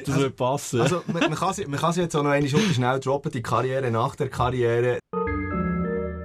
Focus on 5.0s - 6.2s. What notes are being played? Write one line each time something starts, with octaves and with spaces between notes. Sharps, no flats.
F#3 A4 A#4 A5 D#6
C2 F2 D4 G#6 C7
D#2 F3 G#3 F#4 D5 E6
A#4 A6
D5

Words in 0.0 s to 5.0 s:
das Also- würde passen. Also, man, man kann sie, man kann sie jetzt auch noch einmal schnell droppen, die Karriere nach der Karriere.